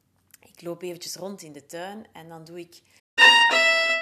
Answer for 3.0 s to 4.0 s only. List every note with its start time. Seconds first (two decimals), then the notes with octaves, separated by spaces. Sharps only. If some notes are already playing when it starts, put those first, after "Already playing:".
3.18 A#5
3.51 E5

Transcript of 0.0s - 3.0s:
Ik loop eventjes rond in de tuin en dan doe ik